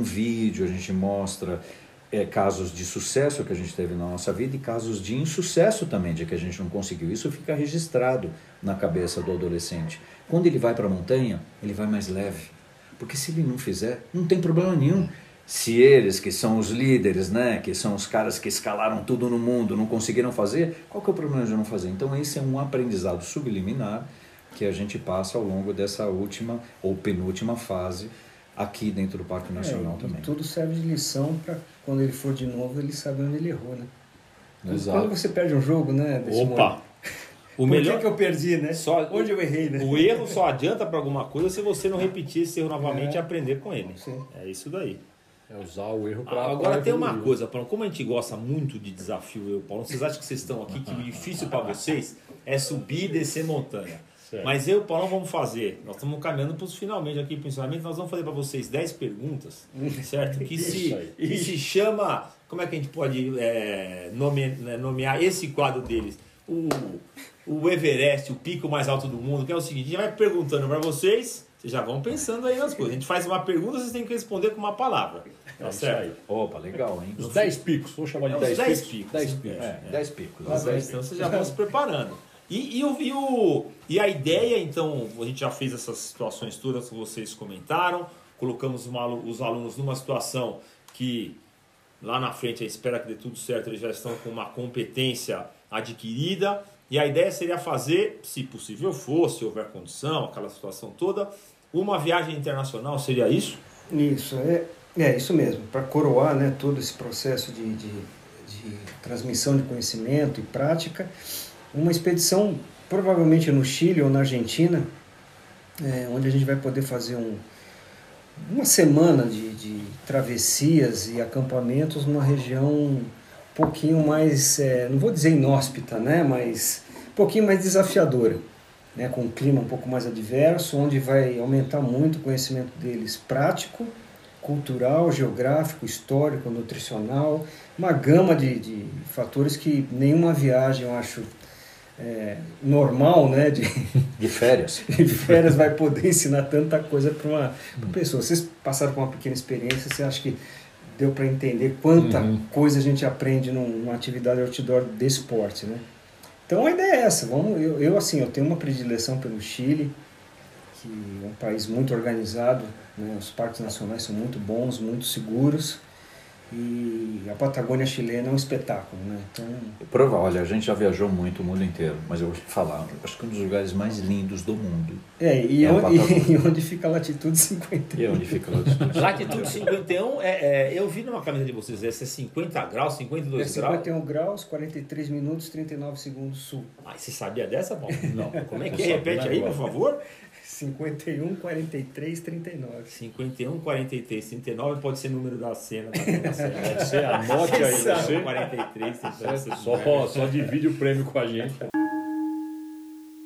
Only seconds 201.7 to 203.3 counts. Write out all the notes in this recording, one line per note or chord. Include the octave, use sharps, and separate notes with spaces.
D#4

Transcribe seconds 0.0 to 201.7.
vídeo, a gente mostra é, casos de sucesso que a gente teve na nossa vida e casos de insucesso também, de que a gente não conseguiu. Isso fica registrado na cabeça do adolescente. Quando ele vai para a montanha, ele vai mais leve. Porque se ele não fizer, não tem problema nenhum. Se eles, que são os líderes, né, que são os caras que escalaram tudo no mundo, não conseguiram fazer, qual que é o problema de não fazer? Então esse é um aprendizado subliminar que a gente passa ao longo dessa última ou penúltima fase aqui dentro do Parque Nacional É, e também. tudo serve de lição para quando ele for de novo ele saber onde ele errou, né? Exato. Quando você perde um jogo, né? desse Opa! modo, O Por melhor que, que eu perdi, né? Só- Onde eu errei, né? O erro só adianta para alguma coisa se você não repetir esse erro novamente É. e aprender com ele. Sim. É isso daí. É usar o erro para Agora tem uma coisa, Paulo, como a gente gosta muito de desafio, eu, Paulo, vocês acham que vocês estão aqui que o difícil para vocês é subir e descer montanha. Certo. Mas eu e o Paulo vamos fazer. Nós estamos caminhando para os finalmente aqui, principalmente. Nós vamos fazer para vocês 10 perguntas, certo? Que se, que se chama. Como é que a gente pode é, nome- né, nomear esse quadro deles? O, o Everest, o pico mais alto do mundo, que é o seguinte: a gente vai perguntando para vocês, vocês já vão pensando aí nas coisas. A gente faz uma pergunta, vocês têm que responder com uma palavra. Tá É isso certo? aí. Opa, legal, hein? Os 10 picos, vou chamar de É, os 10 10 picos. picos. 10 picos. É, 10 picos. Tá então vocês já vão se preparando. E, e, e, o- e a ideia, então, a gente já fez essas situações todas que vocês comentaram, colocamos uma os alunos numa situação que lá na frente espera que dê tudo certo, eles já estão com uma competência adquirida. E a ideia seria fazer, se possível for, se houver condição, aquela situação toda, uma viagem internacional, seria isso? Isso, é, é isso mesmo. Para coroar né, todo esse processo de, de, de transmissão de conhecimento e prática, uma expedição provavelmente no Chile ou na Argentina, é, onde a gente vai poder fazer um, uma semana de, de travessias e acampamentos numa região um pouquinho mais, é, não vou dizer inóspita, né, mas um pouquinho mais desafiadora né, com um clima um pouco mais adverso, onde vai aumentar muito o conhecimento deles prático, cultural, geográfico, histórico, nutricional, uma gama de, de fatores que nenhuma viagem, eu acho, é, normal, né, de, De férias. de férias vai poder ensinar tanta coisa para uma pessoa. Vocês passaram por uma pequena experiência, você acha que deu para entender quanta coisa a gente aprende num- numa atividade outdoor de esporte, né? Então a ideia é essa. Vamos, eu, eu assim, eu tenho uma predileção pelo Chile, que é um país muito organizado, né? Os parques nacionais são muito bons, muito seguros. E a Patagônia chilena é um espetáculo, né? Então, Prova, olha, a gente já viajou muito o mundo inteiro, mas eu vou te falar, acho que um dos lugares mais lindos do mundo. é, e, É a onde, e onde fica a latitude 50? E é onde fica lá distante. Latitude 51, é, é, eu vi numa camisa de vocês, essa é 50 graus, 52 É graus. 51 graus, 43 minutos, 39 segundos sul. Ah, você sabia dessa, Paulo? Não. Como é que é? Repete aí, por favor. 51, 43, 39. 51, 43, 39 pode ser número da cena. Da cena. Você anote aí, você. 43, 39, Só, só divide o prêmio com a gente.